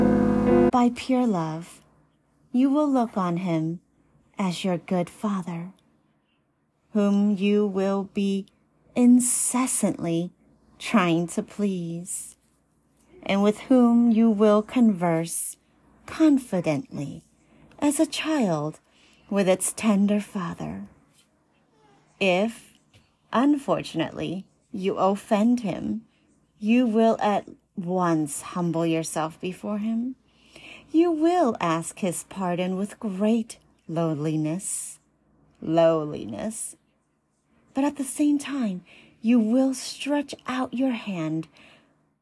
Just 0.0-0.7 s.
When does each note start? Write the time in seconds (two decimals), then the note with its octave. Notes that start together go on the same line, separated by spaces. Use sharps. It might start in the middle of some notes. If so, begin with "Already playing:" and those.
Already playing: G#1 G#2 F3 B3
0.47 F3 B3